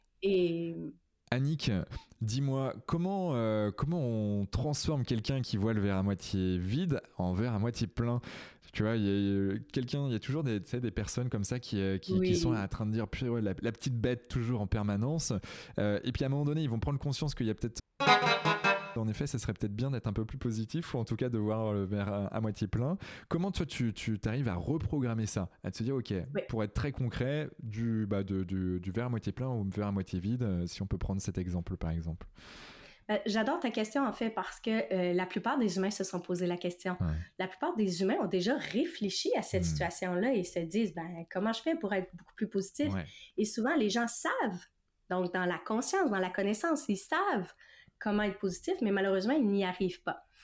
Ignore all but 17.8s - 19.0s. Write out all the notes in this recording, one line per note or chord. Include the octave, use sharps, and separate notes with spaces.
C#4
G#3 B3
B3
G3 A#3
E3 G#3
G3 A#3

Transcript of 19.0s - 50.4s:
en effet, ça serait peut-être bien d'être un peu plus positif ou en tout cas de voir le verre à, à moitié plein. Comment toi, tu, tu arrives à reprogrammer ça À te dire, OK, pour être très concret, du, bah, de- du, du verre à moitié plein ou verre à moitié vide, euh, si on peut prendre cet exemple par exemple? Euh, j'adore ta question en fait parce que euh, la plupart des humains se sont posé la question. Ouais. La plupart des humains ont déjà réfléchi à cette Hmm. situation-là et se disent ben comment je fais pour être beaucoup plus positif? Ouais. Et souvent, les gens savent, donc dans la conscience, dans la connaissance, ils savent comment être positif, mais malheureusement, ils n'y arrivent pas.